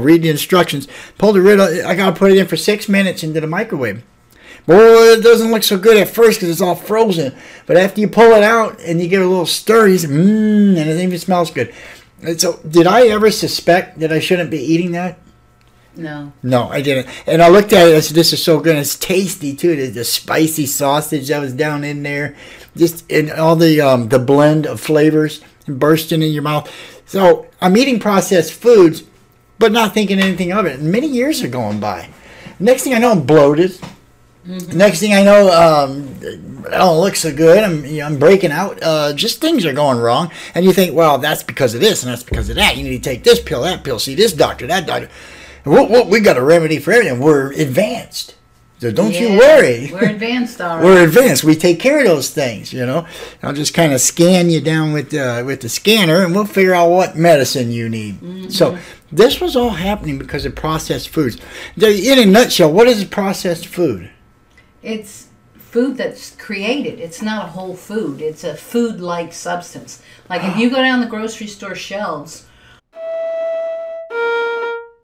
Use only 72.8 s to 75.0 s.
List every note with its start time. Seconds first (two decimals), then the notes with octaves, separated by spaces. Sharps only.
72.99 E5
74.12 A#4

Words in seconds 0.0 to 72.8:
reading the instructions, pull the lid. off- I gotta put it in for six minutes into the microwave. Boy, it doesn't look so good at first because it's all frozen. But after you pull it out and you give it a little stir, you say, mmm, and it even smells good. And so, did I ever suspect that I shouldn't be eating that? No. No, I didn't. And I looked at it. I said, "This is so good. It's tasty too. The, the spicy sausage that was down in there, just in all the um, the blend of flavors bursting in your mouth." So I'm eating processed foods, but not thinking anything of it. And many years are going by. Next thing I know, I'm bloated. Next thing I know, um, I don't look so good. I'm, you know, I'm breaking out. Uh, just things are going wrong, and you think, well, that's because of this and that's because of that. You need to take this pill, that pill, see this doctor, that doctor. Well, well, we got a remedy for everything. We're advanced, so don't you worry. We're advanced, all right. We're advanced. We take care of those things. You know, I'll just kind of scan you down with uh, with the scanner, and we'll figure out what medicine you need. So this was all happening because of processed foods. In a nutshell, what is a processed food? It's food that's created. It's not a whole food. It's a food-like substance. Like if you go down the grocery store shelves,